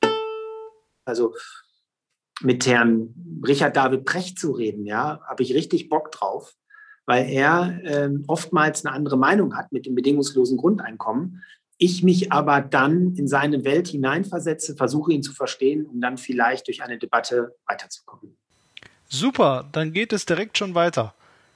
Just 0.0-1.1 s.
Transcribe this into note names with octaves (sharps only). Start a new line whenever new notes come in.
A4